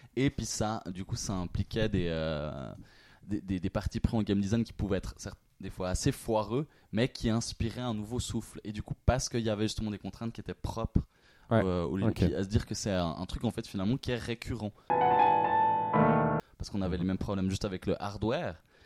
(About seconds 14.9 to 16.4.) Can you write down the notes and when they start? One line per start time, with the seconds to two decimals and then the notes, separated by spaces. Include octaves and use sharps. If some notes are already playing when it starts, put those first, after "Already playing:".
Already playing: C#2 C#3 E3 B3 F#4 B4 G#5 A5
15.01 F#5
15.11 A5
15.19 G#5
15.44 A5
15.93 E1 D#2 D#3 A3 B5